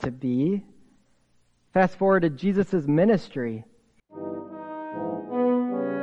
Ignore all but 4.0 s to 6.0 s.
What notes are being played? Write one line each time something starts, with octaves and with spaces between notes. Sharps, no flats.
G1 G2 E3 G3 D#4
D#4
A#1 G#2 E3
B3
C#3 G3 C#4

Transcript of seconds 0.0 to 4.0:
to be. Fast forward to Jesus' ministry,